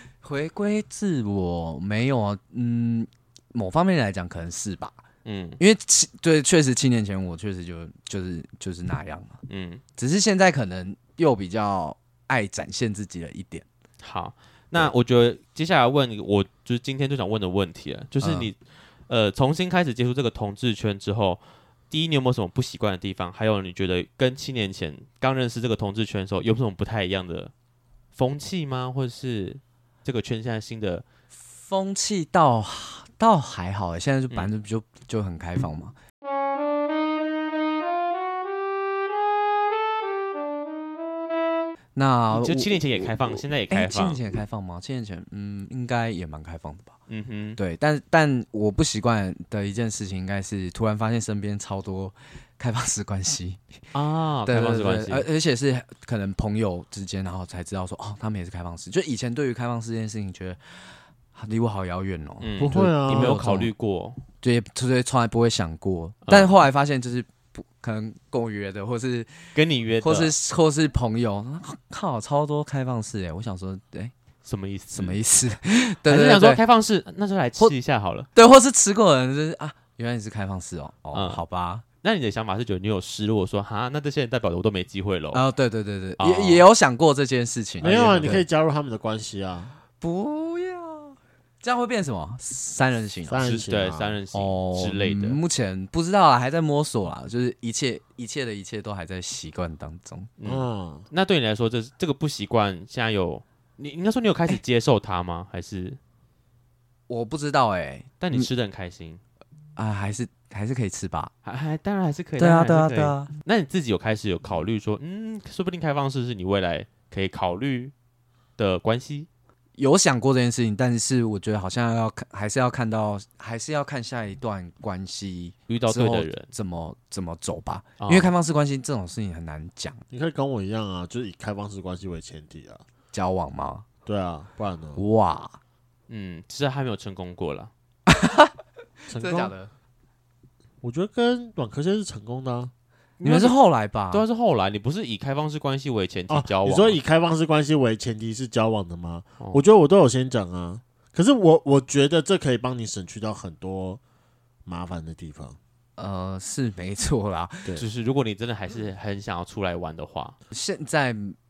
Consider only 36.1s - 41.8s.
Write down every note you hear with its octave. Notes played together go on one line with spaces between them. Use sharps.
C#4
D4
D#4
D#4
D#4
F4
F#4
G4
G#4
A4
G4
D4
D#4
E4
E4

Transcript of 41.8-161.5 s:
那就七年前也开放，现在也开放。欸、七年前也开放吗？七年前，嗯，应该也蛮开放的吧。嗯哼，对，但但我不习惯的一件事情，应该是突然发现身边超多开放式关系啊， 对，开放式关系，而而且是可能朋友之间，然后才知道说，哦，他们也是开放式。就以前对于开放式这件事情，觉得离我好遥远哦。不会啊，你没有考虑过，对，就是从来不会想过。但是后来发现，就是。不可能跟我约的，或是跟你约的，或是或是朋友，靠，超多开放式哎！我想说，哎，什么意思？什么意思？对，就想说开放式，那就来吃一下好了。对，或是吃过的人就是啊，原来你是开放式哦。哦，好吧。那你的想法是觉得你有失落，说哈，那这些人代表的我都没机会了。哦，对对对对，也也有想过这件事情。没有啊，你可以加入他们的关系啊。不要。这样会变什么？三人行，三人行，对，三人行之类的。目前不知道啊，还在摸索啊，就是一切一切的一切都还在习惯当中。嗯，那对你来说，这这个不习惯，现在有你应该说你有开始接受它吗？还是我不知道哎。但你吃的很开心啊，还是还是可以吃吧？还还当然还是可以。对啊，对啊，对啊。那你自己有开始有考虑说，嗯，说不定开放式是你未来可以考虑的关系。有想过这件事情，但是我觉得好像要看，还是要看到，还是要看下一段关系遇到对的人怎么怎么走吧。哦、因为开放式关系这种事情很难讲。你可以跟我一样啊，就是以开放式关系为前提啊，交往吗？对啊，不然呢？哇，嗯，其实还没有成功过了。成功？真的假的？我觉得跟软壳蟹是成功的啊。你们是后来吧？对，是后来。你不是以开放式关系为前提交往？你说以开放式关系为前提是交往的吗？我觉得我都有先讲啊。可是我我觉得这可以帮你省去到很多麻烦的地方。呃，是没错啦。对，就是如果你真的还是很想要出来玩的话，现在